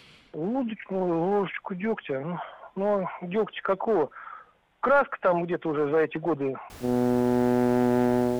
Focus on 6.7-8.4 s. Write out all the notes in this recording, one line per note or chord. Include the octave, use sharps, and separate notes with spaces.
B2